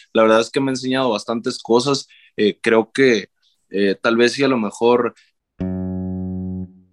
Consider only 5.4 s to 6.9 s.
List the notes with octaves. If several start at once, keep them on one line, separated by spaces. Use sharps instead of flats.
F#2